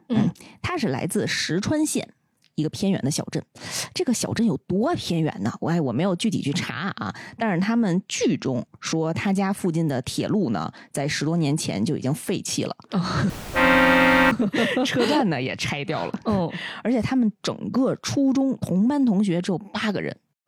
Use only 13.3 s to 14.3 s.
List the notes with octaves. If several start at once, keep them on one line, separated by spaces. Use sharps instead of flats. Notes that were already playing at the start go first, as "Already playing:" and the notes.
F3 C4 C#4 D#4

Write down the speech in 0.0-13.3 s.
嗯，她是来自石川县一个偏远的小镇。这个小镇有多偏远呢？我哎我没有具体去查啊，但是他们剧中说他家附近的铁路呢，在十多年前就已经废弃了，